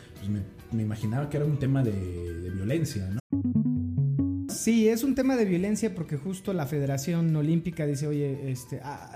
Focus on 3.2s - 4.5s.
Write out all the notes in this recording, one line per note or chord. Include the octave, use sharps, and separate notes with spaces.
G2 C#4
B3
D3 A3
B3
F#2
C#3
F#2 C#4